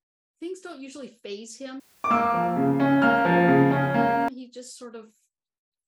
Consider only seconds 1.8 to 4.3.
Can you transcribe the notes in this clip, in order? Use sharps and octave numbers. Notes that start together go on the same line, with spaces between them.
D6
A#3 E6
F3
C#3
C#4
A#3 F6
F3
C#3
C#4
A#3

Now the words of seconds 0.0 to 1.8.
things don't usually faze him.